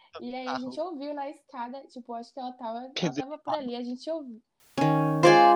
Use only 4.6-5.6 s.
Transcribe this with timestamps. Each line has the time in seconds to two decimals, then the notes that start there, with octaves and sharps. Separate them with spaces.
4.78 D#3 C#4
5.23 G#3 F4 C5 D5 G#5